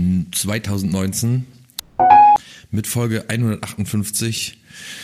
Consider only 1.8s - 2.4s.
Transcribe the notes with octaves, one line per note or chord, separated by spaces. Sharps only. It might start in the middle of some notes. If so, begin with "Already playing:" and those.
F#5
G#5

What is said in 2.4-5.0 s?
mit Folge 158.